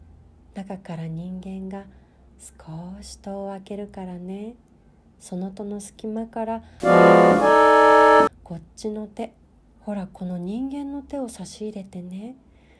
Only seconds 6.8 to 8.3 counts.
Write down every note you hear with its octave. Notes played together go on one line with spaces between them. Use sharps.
F3 G#3 B3 F#4 D5 F5
D#4 A4 D5 G#5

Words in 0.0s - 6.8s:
中から人間が少し戸を開けるからねその戸の隙間から